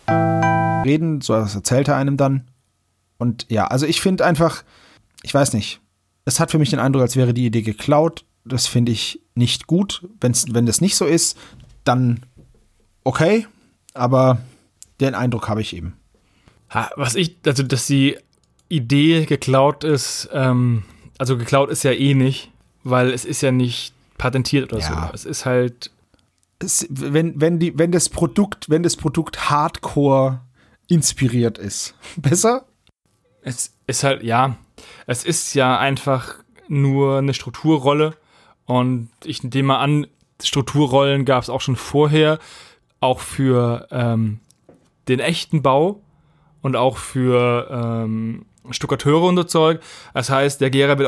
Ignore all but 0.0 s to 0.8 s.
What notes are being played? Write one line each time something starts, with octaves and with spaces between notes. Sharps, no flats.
A2 E3 E5 G5
G5 B5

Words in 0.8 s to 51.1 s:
reden, so erzählt er einem dann. Und ja, also ich finde einfach, ich weiß nicht, es hat für mich den Eindruck, als wäre die Idee geklaut. Das finde ich nicht gut. Wenn's, wenn das nicht so ist, dann okay, aber den Eindruck habe ich eben. Was ich, also dass die Idee geklaut ist, ähm, also geklaut ist ja eh nicht, weil es ist ja nicht patentiert oder ja. so. Es ist halt. Es, wenn, wenn, die, wenn das Produkt, wenn das Produkt Hardcore inspiriert ist. Besser? Es ist halt, ja, es ist ja einfach nur eine Strukturrolle. Und ich nehme mal an, Strukturrollen gab es auch schon vorher, auch für ähm, den echten Bau und auch für ähm, Stuckateure und so Zeug. Das heißt, der Gera wird